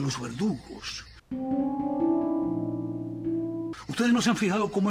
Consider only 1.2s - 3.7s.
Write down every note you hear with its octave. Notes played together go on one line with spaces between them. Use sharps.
C4
C#4
D4
D4
E4
D#4
A#2 F3 A3
E4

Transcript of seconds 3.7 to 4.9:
Ustedes no se han fijado cómo